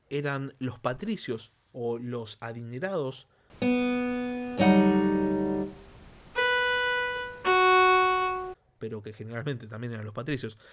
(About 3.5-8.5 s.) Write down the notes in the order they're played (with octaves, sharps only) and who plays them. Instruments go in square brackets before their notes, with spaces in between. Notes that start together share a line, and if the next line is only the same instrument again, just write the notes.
[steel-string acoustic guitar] B3
D2 F#3 G3 D#4 F#5
[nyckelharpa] B4
F#4